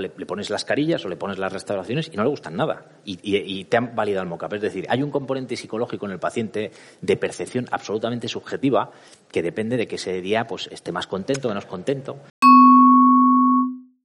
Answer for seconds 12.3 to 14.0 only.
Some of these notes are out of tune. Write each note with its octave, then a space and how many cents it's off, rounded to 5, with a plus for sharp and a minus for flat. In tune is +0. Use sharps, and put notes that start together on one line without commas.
B3 +45 C#6 +0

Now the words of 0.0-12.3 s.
le, le pones las carillas o le pones las restauraciones y no le gustan nada. Y, y- y te han validado el mockup. Es decir, hay un componente psicológico en el paciente de percepción absolutamente subjetiva que depende de que ese día pues esté más contento, menos contento.